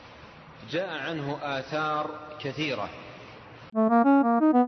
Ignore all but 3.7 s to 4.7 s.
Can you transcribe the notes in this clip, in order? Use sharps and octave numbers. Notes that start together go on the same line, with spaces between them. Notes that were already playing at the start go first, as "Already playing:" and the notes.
A3
A#3
C#4
A#3
D#4
B3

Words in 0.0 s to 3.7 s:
جاء عنه آثار كثيرة